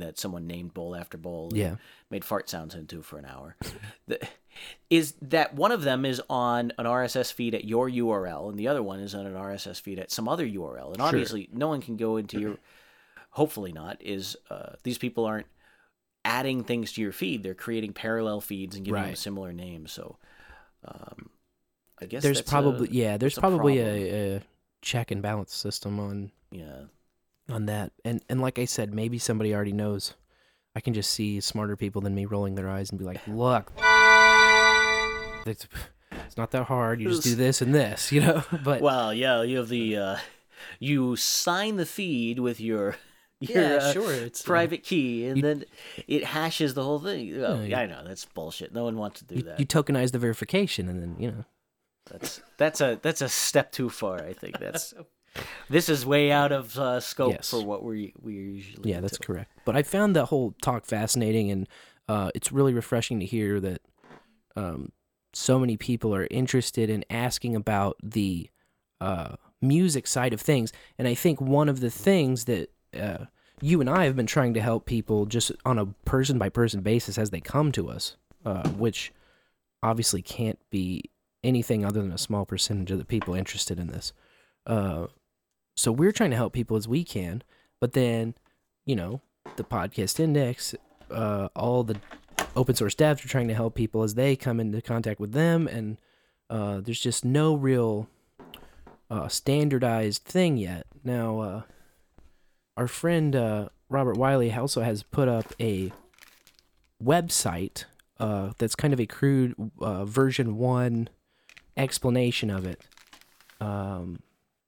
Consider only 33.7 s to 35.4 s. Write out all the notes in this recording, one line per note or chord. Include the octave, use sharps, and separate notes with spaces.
A3 B5 D6 F#6 B6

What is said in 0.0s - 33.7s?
that someone named bowl after bowl. and Yeah. made fart sounds into for an hour. The- is that one of them is on an RSS feed at your URL, and the other one is on an RSS feed at some other URL. And obviously, no one can go into your. Hopefully not. Is uh, these people aren't adding things to your feed? They're creating parallel feeds and giving them Right. similar names. So, um, I guess There's probably a, yeah, there's a probably a, a check and balance system on yeah. on that. And and like I said, maybe somebody already knows. I can just see smarter people than me rolling their eyes and be like, "Look,